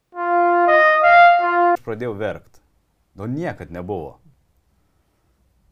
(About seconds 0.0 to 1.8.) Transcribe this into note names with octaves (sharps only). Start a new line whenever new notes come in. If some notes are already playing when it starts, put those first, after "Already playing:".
F4
D#5
F5
F4